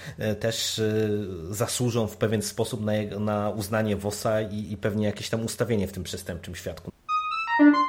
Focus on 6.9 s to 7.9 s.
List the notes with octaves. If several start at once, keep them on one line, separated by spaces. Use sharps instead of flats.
D#6
E6
A#5
D4
C6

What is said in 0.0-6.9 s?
e, też e, zasłużą w pewien sposób na, na uznanie WOSa i, i pewnie jakieś tam ustawienie w tym przestępczym świadku.